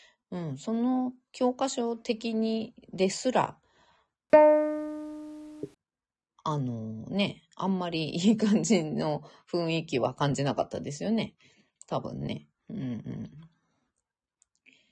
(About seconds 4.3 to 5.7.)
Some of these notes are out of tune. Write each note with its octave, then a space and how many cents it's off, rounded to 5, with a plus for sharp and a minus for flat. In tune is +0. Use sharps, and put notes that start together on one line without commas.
D#4 -45